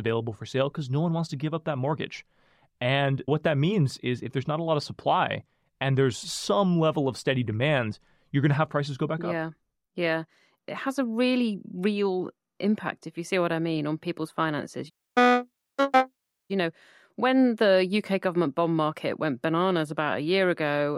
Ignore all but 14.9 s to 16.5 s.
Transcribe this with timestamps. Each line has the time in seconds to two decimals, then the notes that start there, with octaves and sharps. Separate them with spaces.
15.17 B3
15.79 C#4
15.94 C4